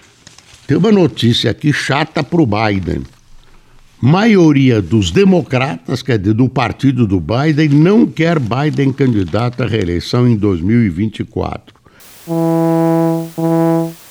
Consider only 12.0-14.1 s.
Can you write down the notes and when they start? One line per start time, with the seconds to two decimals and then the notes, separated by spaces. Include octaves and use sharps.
12.29 E3
13.38 E3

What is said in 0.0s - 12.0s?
Tem uma notícia aqui chata para o Biden maioria dos democratas, quer dizer, do partido do Biden, não quer Biden candidato à reeleição em 2024.